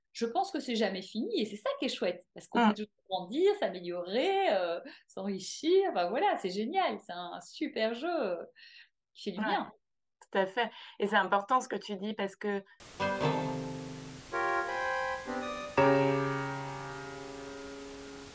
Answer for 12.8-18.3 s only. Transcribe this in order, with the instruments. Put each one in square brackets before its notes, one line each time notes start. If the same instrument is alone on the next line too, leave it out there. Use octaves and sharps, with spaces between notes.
[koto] G3 B3 C5
C3 D#3 F3 A4
[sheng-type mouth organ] F4 G4 A#4 C#5
C5 G5 G#5 B5
B3 C4 D4 G4
D5 D#6
[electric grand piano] C#3 G4 C#5 A#5 D6 E7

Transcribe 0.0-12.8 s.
je pense que c'est jamais fini et c'est ça qui est chouette parce qu'on mm. peut toujours grandir, s'améliorer, euh, s'enrichir. Voilà, c'est génial, c'est un super jeu qui fait du bien. Tout à fait. Et c'est important ce que tu dis parce que